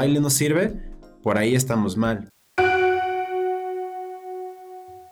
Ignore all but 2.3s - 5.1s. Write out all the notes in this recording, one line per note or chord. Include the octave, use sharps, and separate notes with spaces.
F#4 F#6 D7